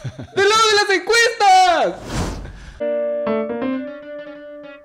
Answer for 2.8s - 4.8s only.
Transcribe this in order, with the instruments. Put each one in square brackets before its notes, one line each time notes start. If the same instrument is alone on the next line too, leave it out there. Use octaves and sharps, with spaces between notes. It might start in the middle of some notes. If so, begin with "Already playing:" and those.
Already playing: [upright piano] A#3 [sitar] D4
[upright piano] A3
A#3
C4
[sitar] D4
C#4
D4
D4
C#4
D4
C#4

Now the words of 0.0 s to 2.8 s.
¡Del lado de las encuestas!